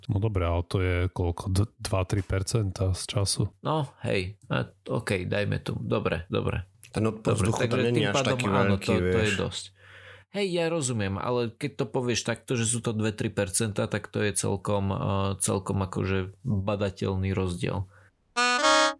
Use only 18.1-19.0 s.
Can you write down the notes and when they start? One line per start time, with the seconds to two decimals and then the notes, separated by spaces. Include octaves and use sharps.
18.37 B3
18.58 D4
18.62 C#4 D#4